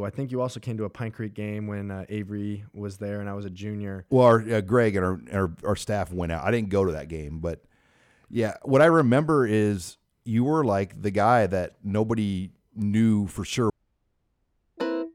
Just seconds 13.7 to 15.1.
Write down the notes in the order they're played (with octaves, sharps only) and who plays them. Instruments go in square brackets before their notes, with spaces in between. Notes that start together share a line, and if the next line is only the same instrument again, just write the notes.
[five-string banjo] A#3 C4 B4 [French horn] E4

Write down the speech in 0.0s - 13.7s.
I think you also came to a Pine Creek game when uh, Avery was there and I was a junior. Well, our, uh, Greg and our, our our staff went out. I didn't go to that game, but yeah, what I remember is you were like the guy that nobody knew for sure